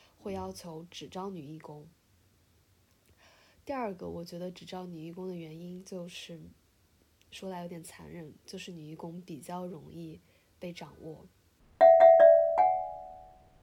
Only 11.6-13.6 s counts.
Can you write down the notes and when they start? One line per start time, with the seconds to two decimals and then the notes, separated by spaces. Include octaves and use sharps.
11.81 E5 F#5
12.00 E5 F#5
12.20 D5 E5
12.58 F#5 G#5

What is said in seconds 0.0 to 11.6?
会要求只招女义工。第二个，我觉得只招女义工的原因就是，说来有点残忍，就是女义工比较容易被掌握，